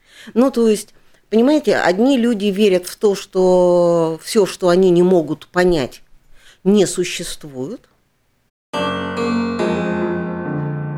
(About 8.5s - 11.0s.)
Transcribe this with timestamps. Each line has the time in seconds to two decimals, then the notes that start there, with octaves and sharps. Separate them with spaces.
8.74 F#1 D4
9.16 F#1 A#3
9.59 F2 G#3
10.02 F2
10.45 D3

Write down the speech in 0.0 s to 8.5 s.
Ну, то есть, понимаете, одни люди верят в то, что все, что они не могут понять, не существует.